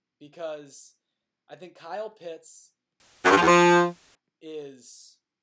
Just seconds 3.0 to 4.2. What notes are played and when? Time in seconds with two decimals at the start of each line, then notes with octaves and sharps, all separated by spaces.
3.25 F#2
3.30 G2
3.36 F3
3.41 E2
3.47 F3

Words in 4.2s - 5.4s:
is